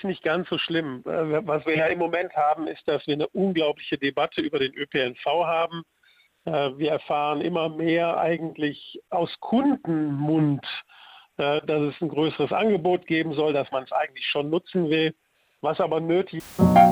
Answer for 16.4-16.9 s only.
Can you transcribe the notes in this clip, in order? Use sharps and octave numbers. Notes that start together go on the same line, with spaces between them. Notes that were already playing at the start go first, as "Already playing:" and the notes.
B1 B2 F#3
F5 G5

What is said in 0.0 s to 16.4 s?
nicht ganz so schlimm. Äh, was wir ja im Moment haben, ist, dass wir eine unglaubliche Debatte über den ÖPNV haben wir erfahren immer mehr eigentlich aus Kundenmund, äh, dass es ein größeres Angebot geben soll, dass man es eigentlich schon nutzen will. Was aber nötig